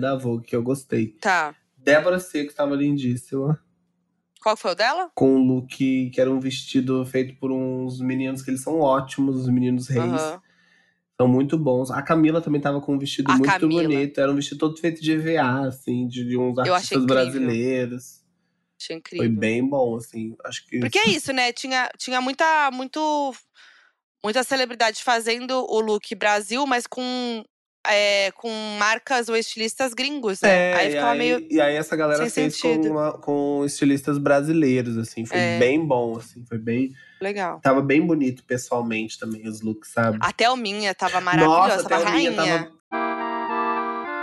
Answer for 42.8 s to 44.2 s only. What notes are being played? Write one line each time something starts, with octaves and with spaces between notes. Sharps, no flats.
A#3 E4 G4 G5
A#5
A#3 E4 G4 A5
G5
D4 F4 F5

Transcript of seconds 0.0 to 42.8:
da Vogue, que eu gostei. Tá. Débora Seco estava lindíssima. Qual foi o dela? Com um look que era um vestido feito por uns meninos que eles são ótimos, os meninos reis. Aham. São muito bons. A Camila também tava com um vestido A muito Camila. bonito. Era um vestido todo feito de EVA, assim, de, de uns artistas incrível. brasileiros. Achei incrível. Foi bem bom, assim. Acho que. Porque é isso, né? Tinha, tinha muita, muito, muita celebridade fazendo o look Brasil, mas com, é, com marcas ou estilistas gringos, né? É, aí ficava aí, meio. e aí essa galera fez com, uma- com estilistas brasileiros, assim. Foi É. bem bom, assim. Foi bem. Legal. Tava bem bonito pessoalmente também, os looks, sabe? A Thelminha tava maravilhosa, Nossa, tava rainha. tava.